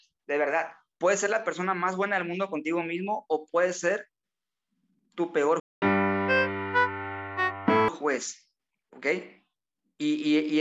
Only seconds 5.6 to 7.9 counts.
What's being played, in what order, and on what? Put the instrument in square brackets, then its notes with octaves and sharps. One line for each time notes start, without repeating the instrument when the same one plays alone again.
[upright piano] G2 G3
[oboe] C5
B4
F#4
[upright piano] A2 A3 [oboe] E4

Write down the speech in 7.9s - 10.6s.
juez, ¿ok? Y,